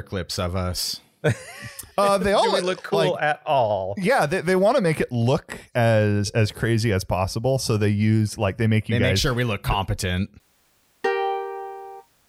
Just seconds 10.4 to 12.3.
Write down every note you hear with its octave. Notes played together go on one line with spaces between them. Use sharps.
G4 A#4 G5